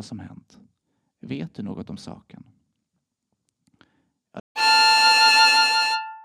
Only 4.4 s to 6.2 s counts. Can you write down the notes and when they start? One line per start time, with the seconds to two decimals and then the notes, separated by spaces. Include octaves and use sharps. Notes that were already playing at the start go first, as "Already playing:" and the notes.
4.59 A5 F6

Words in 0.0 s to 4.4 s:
som hänt. Vet du något om saken? Ja,